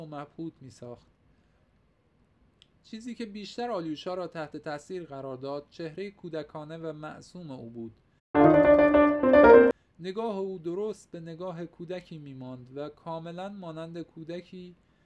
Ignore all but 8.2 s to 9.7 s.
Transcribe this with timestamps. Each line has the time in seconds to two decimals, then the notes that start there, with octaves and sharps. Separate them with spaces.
8.35 D3 D4
8.39 F4
8.44 D#3 D#4
8.54 D4 D5
8.65 D4 D5
8.79 D4 D5
8.94 D4 D5
9.23 C4 C5
9.33 D4 D5
9.43 A#3 A#4
9.53 C4 C5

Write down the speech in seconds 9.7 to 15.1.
نگاه او درست به نگاه کودکی میماند و کاملا مانند کودکی